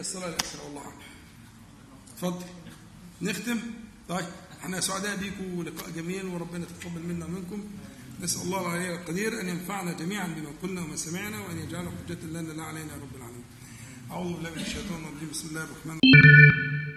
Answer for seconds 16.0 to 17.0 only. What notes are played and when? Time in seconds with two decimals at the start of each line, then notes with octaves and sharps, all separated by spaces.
16.03 C4
16.13 D3
16.23 D3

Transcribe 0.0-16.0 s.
الصلاة الاخيره والله اعلم. اتفضل. نختم. طيب. إحنا سعداء بيكم ولقاء جميل وربنا يتقبل منا ومنكم. نسأل الله العلي القدير أن ينفعنا جميعا بما قلنا وما سمعنا وأن يجعله حجة لنا لا علينا يا رب العالمين. أعوذ بالله من الشيطان الرجيم. بسم الله الرحمن